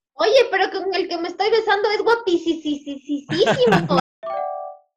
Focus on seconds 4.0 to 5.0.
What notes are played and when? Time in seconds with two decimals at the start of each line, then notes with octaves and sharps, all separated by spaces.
4.23 E5
4.26 D6
4.30 G5
4.33 D5
4.37 F#5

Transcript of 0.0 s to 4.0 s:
Oye, pero con el que me estoy besando es guapísimo,